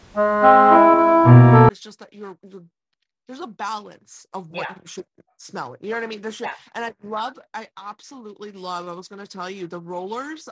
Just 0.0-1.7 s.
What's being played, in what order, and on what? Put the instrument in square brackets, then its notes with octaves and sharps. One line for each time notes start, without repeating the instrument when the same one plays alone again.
[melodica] G#3
C4
E4
E4
[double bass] B2 [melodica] A#3
[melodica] A4